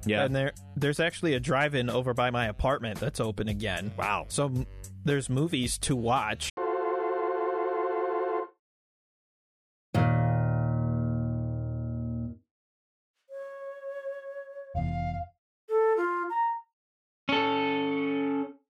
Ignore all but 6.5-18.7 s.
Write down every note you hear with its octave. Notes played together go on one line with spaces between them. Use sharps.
F4 F#4 A4 C5
D#2 A#2
C#5
F1 E2 F5
A4
F4
A#5
C#4 A4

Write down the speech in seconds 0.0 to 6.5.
Yeah. and there there's actually a drive-in over by my apartment that's open again. Wow. So there's movies to watch.